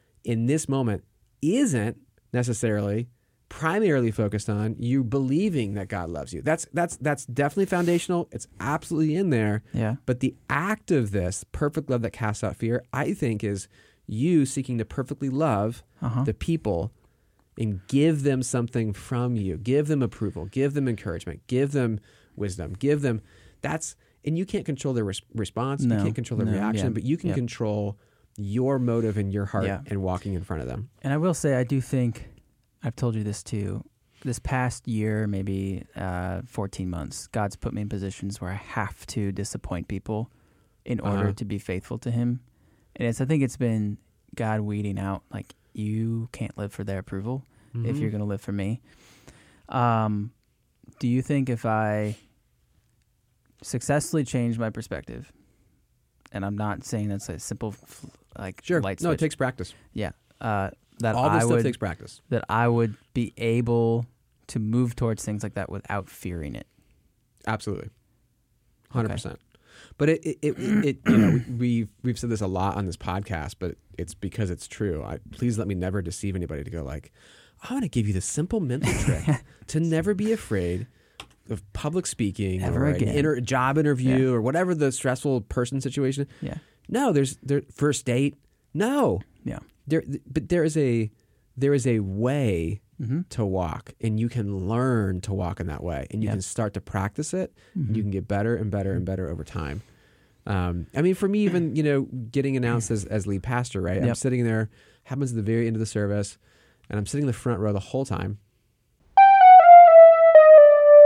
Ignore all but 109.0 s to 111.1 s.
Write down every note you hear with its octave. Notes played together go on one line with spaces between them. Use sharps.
G5
F#5
E5
F5
E5
D#5
D5